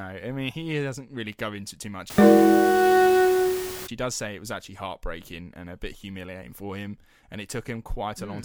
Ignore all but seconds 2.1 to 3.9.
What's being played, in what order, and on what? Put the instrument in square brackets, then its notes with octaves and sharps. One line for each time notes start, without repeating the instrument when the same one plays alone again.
[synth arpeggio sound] G#3 [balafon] E4 A#4 D5 [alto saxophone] F#4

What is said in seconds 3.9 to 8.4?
He does say it was actually heartbreaking and a bit humiliating for him, and it took him quite a long Mm.